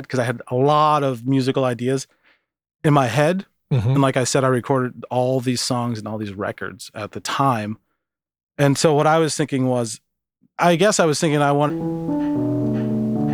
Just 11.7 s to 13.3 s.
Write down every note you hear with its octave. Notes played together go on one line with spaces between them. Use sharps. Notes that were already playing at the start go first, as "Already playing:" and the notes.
Already playing: E3
E3
D4
B2
A3
A3
D3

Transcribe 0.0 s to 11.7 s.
because I had a lot of musical ideas in my head. Mm-hmm. And like I said, I recorded all these songs and all these records at the time. And so what I was thinking was, I guess I was thinking I want